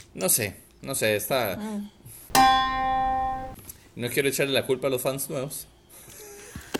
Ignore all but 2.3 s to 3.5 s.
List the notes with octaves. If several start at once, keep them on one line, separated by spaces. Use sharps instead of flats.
C4